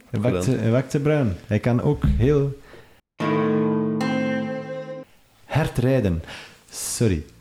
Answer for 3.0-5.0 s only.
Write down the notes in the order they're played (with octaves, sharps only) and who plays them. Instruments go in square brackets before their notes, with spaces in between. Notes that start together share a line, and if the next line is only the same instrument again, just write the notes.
[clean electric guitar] A2 [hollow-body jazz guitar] D#3 A3 E4
[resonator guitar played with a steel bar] C4